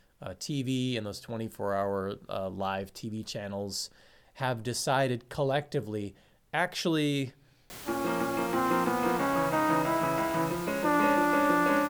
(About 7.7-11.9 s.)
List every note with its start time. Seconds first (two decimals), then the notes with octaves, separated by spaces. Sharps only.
7.87 A#2 C#4
8.04 F3 A#3
8.20 A#2
8.37 F3 A#3
8.53 A#2 C4
8.70 F3 A#3
8.86 A#2 B3
9.03 F3 A#3
9.19 C#2 C#4
9.35 C#3 E3
9.52 C#2 D#4
9.69 C#3 E3
9.85 C#2 E4
10.01 C#3 E3
10.17 C#2
10.34 C#3 E3
10.50 F3
10.67 G#3 C#4
10.83 F3 D4
10.99 G#3 C#4
11.17 F3
11.33 G#3 C#4
11.49 F3
11.66 G#3 C#4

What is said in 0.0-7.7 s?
uh, TV and those 24 hour uh, live TV channels have decided collectively actually